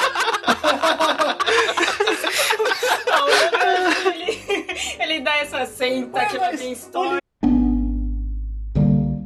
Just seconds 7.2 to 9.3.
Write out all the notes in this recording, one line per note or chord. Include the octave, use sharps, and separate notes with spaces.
G#1 B3 C#4 D4
C2 D3 G3 A#3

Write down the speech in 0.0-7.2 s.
Não, o Logan, ele, ele dá essa senta que vai ter o história.